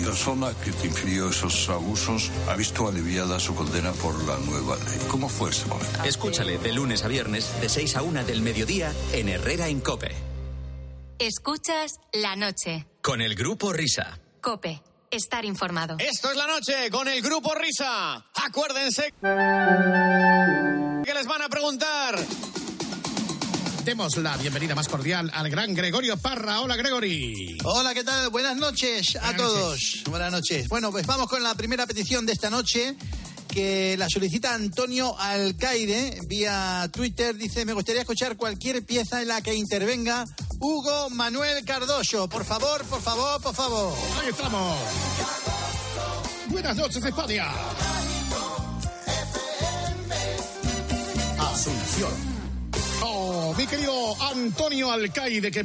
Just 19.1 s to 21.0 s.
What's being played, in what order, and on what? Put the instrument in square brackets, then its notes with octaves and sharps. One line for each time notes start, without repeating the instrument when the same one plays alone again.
[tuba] G3 [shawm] G5
[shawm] A5
G5
F#5
[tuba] F#3 [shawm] G5
[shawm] G5
A5
G5
A5
G5
[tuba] D3